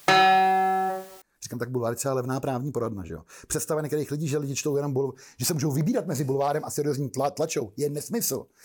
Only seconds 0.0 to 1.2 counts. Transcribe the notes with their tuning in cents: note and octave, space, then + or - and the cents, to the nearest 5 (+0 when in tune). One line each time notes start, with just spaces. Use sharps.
F#3 +40